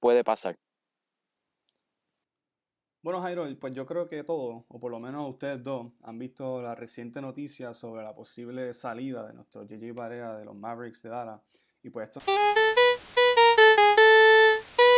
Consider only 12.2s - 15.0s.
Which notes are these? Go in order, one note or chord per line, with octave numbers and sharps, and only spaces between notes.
G4
G#4
A4
B4
B4
A#4
A4
G#4
A4
B4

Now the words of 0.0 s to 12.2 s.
puede pasar? Bueno, Jairo, pues yo creo que todos, o por lo menos ustedes dos, han visto la reciente noticia sobre la posible salida de nuestro JJ Barea de los Mavericks de Dallas. Y pues esto